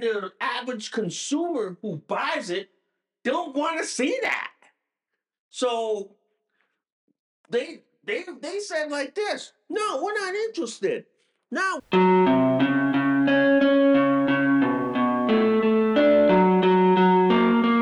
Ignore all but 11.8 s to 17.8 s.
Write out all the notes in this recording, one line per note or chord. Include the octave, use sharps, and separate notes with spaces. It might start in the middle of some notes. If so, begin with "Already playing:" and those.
F#3
C3
C#3
C#3
C#4
C#4
C#3
C#3
B2
B2
A3
A3
D4
F#3
F#3
F#3
A#3
A#3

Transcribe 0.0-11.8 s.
the average consumer who buys it don't want to see that. So they they they said like this, no, we're not interested. No,